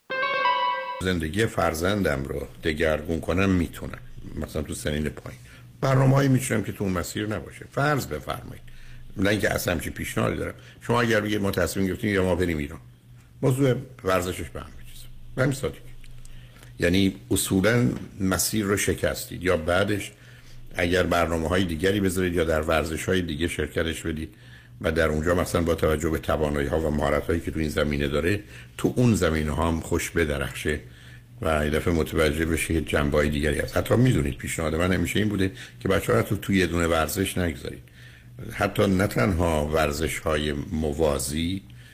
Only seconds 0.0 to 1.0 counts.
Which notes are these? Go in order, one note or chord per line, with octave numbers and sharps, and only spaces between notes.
C5
C#5
C5
B5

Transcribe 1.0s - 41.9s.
زندگی فرزندم رو دگرگون کنم می‌تونم. مثلا تو سنین پایین. برنامه هایی میچونم که تو اون مسیر نباشه. فرض بفرمایید. نه اینکه اصلا چی پیشنهادی دارم. شما اگر بگید ما تصمیم یا ما بریم ایران. موضوع ورزشش به هم بچیزم به همین سادگی. یعنی اصولا مسیر رو شکستید. یا بعدش اگر برنامه های دیگری بذارید یا در ورزش های دیگه شرکتش بدید و در اونجا مثلا با توجه به توانایی ها و مهارت هایی که تو این زمینه داره تو اون زمینه ها هم خوش بدرخشه و یه دفعه متوجه بشه جنبه های دیگری هست. حتی می‌دونید پیشنهاد من همیشه این بوده که بچه ها تو توی یه دونه ورزش نگذارید. حتی نه تنها ورزش های موازی